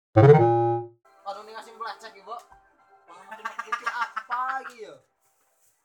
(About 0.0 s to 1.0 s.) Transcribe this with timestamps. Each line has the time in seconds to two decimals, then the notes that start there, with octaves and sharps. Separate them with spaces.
0.16 A2
0.22 C#3
0.27 D3
0.33 D#3
0.38 A#2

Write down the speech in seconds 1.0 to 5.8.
kalau nih ngasih macam itu apa gitu yo